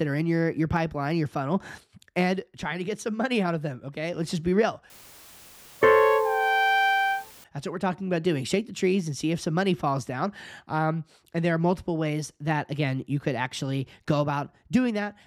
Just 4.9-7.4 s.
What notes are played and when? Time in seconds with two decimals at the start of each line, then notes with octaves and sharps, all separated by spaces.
5.83 A4 C5 C#5
6.26 G5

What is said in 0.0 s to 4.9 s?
that are in your, your pipeline, your funnel, and trying to get some money out of them. Okay, let's just be real.